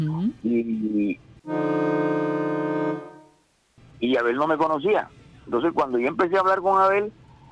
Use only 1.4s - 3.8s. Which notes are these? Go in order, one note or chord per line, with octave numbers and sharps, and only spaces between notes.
D3 F3 D#4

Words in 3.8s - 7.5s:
y Abel no me conocía. Entonces cuando yo empecé a hablar con Abel,